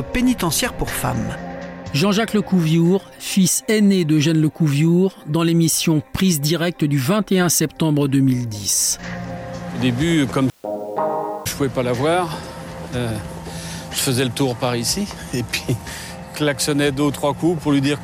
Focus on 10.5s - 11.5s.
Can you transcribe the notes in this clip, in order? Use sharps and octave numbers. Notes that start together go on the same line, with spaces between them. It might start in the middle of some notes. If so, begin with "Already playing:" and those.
G#2
D#3 G#3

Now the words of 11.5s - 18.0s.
je ne pouvais pas la voir, euh, je faisais le tour par ici et puis klaxonnais deux ou trois coups pour lui dire